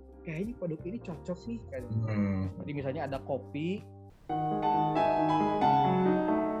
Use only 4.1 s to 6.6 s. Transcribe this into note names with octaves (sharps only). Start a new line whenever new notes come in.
D#3 F#5
G#3
F#5 A5
D#3
D#4 E5 G#5
D#3
G#5 B5
G#3
C#3 F#5 A5
F#3
D#4
A3